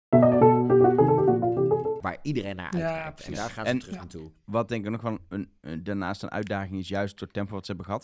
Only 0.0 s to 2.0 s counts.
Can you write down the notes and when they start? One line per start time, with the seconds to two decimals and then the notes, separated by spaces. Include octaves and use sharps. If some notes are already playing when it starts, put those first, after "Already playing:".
0.13 B2 E5
0.23 D#5
0.32 D5
0.41 B2 A4
0.70 B2 G4
0.80 G4
0.84 F#4
0.98 C3 D#3 G#4
1.08 A4
1.18 G4
1.27 A#2 F3 F#4
1.42 F4
1.56 C3 E3 G4
1.71 G#4
1.85 A4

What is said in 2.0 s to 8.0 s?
waar iedereen naar Ja, uitkijkt. en precies. daar gaan ze En- terug Ja. naartoe. Wat denk ik nog wel een, een, daarnaast een uitdaging is, juist door het tempo wat ze hebben gehad.